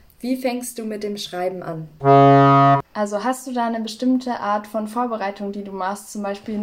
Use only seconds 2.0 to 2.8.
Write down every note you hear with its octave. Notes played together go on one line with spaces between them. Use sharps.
C#3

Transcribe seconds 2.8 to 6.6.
Also hast du da eine bestimmte Art von Vorbereitung, die du machst, zum Beispiel in